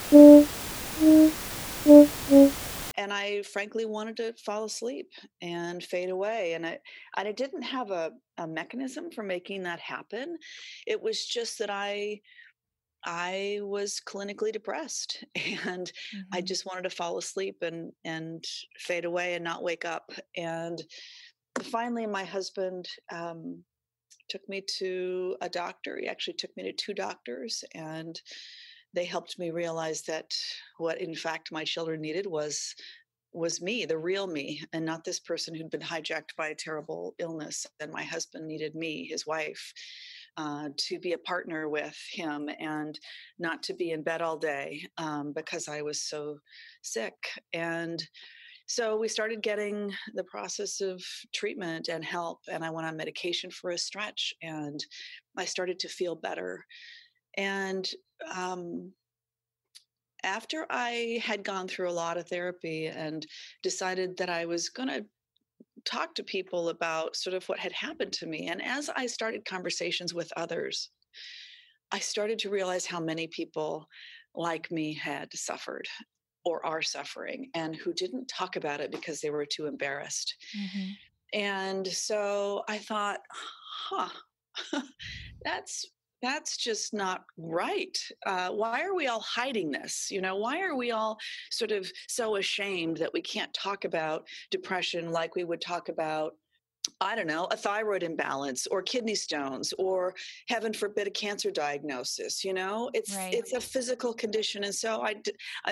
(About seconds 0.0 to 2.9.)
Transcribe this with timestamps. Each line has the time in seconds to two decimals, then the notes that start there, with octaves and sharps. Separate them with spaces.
0.13 D4
0.99 D#4
1.87 D4
2.31 C#4